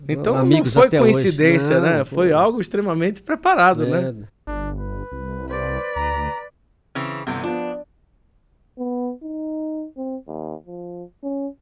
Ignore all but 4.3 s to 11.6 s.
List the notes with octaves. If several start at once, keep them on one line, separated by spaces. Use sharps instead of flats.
G1 D4
B4
C2
B4 C5 D5
D2 A#5
C#3 E3 C4
G1 C3 E3 B3
F3 B3 D4
B3
D#4
C4
D#2
F3
C#4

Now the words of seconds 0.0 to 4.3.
Então amigos não foi até hoje. coincidência, Não, né? Foi algo extremamente preparado, né?